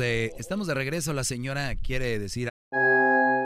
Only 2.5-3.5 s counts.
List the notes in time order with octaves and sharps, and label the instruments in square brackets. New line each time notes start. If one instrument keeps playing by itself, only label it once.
[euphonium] C3 [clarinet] G#5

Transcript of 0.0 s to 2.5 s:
de, estamos de regreso. La señora quiere decir